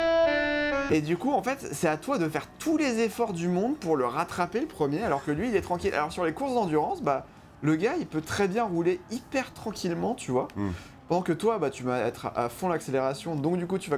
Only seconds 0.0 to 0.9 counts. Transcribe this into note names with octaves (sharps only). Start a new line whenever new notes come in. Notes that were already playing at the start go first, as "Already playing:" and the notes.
Already playing: E4
D4
C#4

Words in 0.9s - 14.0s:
Et, du coup, en fait, c'est à toi de faire tous les efforts du monde pour le rattraper le premier, alors que lui, il est tranquille. Alors sur les courses d'endurance, bah, le gars, il peut très bien rouler hyper tranquillement, tu vois. Mm. Pendant que toi, bah, tu vas être à fond l'accélération, donc du coup, tu vas